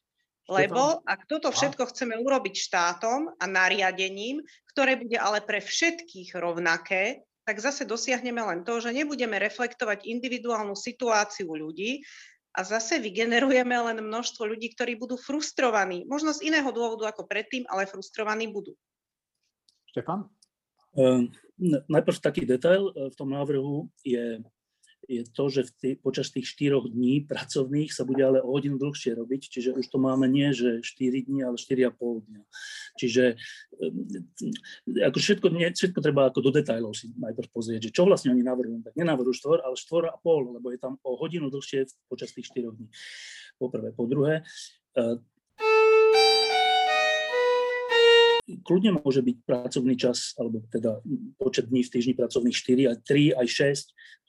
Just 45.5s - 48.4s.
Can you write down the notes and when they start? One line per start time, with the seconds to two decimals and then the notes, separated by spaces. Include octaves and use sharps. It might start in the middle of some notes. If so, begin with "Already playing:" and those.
45.60 A4
46.14 G5
46.52 F#5
46.89 D#5
47.30 B4
47.90 A#4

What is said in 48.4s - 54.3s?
kľudne môže byť pracovný čas, alebo teda počet dní v týždni pracovných 4, aj 3, aj 6.